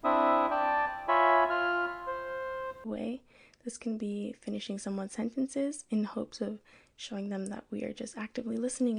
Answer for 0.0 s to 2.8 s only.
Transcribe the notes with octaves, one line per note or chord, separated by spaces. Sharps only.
C4 D4 E4 E5 D#6
D5 G5 A5
F4 C#5 E5 G#5 B5
F4 F6
C5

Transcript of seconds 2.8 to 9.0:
way. This can be finishing someone's sentences in hopes of showing them that we are just actively listening